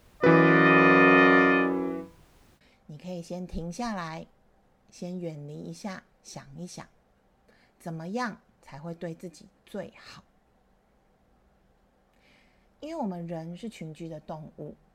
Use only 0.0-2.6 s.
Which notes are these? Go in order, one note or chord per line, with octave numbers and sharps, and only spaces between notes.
F#2 E3 F4 B4 D5 D#5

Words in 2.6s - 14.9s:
你可以先停下来，先远离一下，想一想，怎么样才会对自己最好？因为我们人是群居的动物。